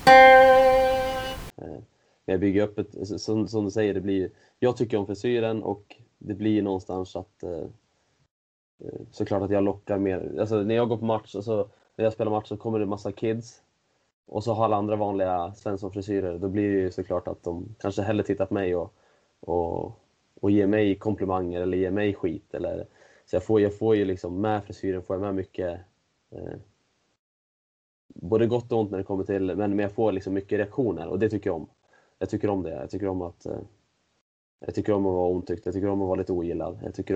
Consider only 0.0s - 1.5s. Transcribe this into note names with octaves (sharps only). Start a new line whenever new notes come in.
C4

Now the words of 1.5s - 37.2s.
Eh, jag bygger upp ett, som, som, du säger, det blir, jag tycker om frisyren och det blir någonstans att eh, eh, såklart att jag lockar mer. Alltså när jag går på match, alltså, när jag spelar match så kommer det massa kids och så har alla andra vanliga Svensson-frisyrer. Då blir det ju såklart att de kanske hellre tittar på mig och, och, och ger mig komplimanger eller ger mig skit. Eller, så jag får, jag får ju liksom med frisyren får jag med mycket eh, både gott och ont när det kommer till, men jag får liksom mycket reaktioner och det tycker jag om. Jag tycker om det. Jag tycker om att eh, jag tycker om att vara omtyckt, jag tycker om att vara lite ogillad, jag tycker